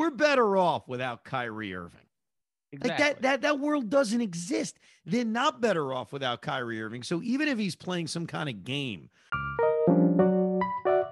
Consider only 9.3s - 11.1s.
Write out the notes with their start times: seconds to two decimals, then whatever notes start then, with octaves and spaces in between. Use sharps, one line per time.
9.32 C#2 D6 F6
9.59 A#4 D#5
9.87 F3 G3 C#4 D4
10.19 F#3 F#4 D5
10.61 B5
10.85 F#4 D5 E5 F#5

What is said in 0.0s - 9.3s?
we're better off without Kyrie Irving? Like that, that that world doesn't exist. They're not better off without Kyrie Irving. So even if he's playing some kind of game,